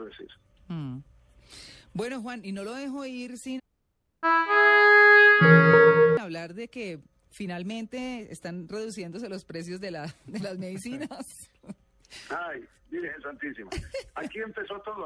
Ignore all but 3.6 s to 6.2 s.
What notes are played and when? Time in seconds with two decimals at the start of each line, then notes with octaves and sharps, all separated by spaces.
4.23 E4
4.48 G#4
5.41 E3 C#4 A#4
5.73 A#4